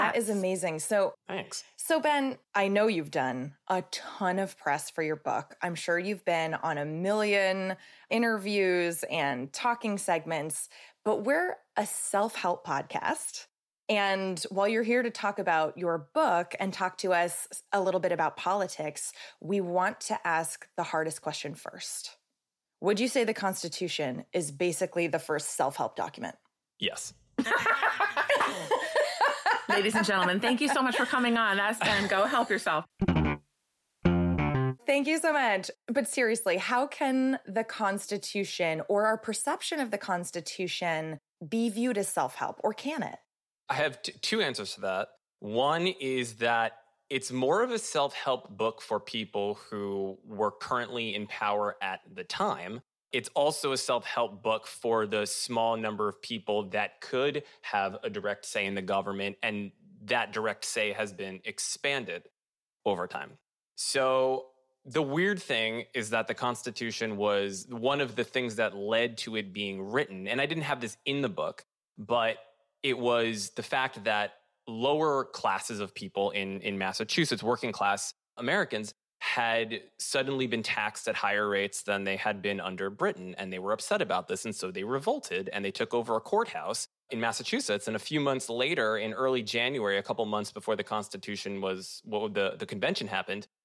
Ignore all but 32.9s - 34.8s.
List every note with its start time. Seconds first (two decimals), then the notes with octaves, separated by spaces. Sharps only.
33.02 G3
33.08 F2 F3
33.16 D#2 D#3
33.24 D2 D3
34.05 F2 F3
34.38 D2 D3
34.54 C3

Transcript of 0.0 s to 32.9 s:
That is amazing. So, thanks. So, Ben, I know you've done a ton of press for your book. I'm sure you've been on a million interviews and talking segments, but we're a self help podcast. And while you're here to talk about your book and talk to us a little bit about politics, we want to ask the hardest question first. Would you say the Constitution is basically the first self help document? Yes. Ladies and gentlemen, thank you so much for coming on us and go help yourself.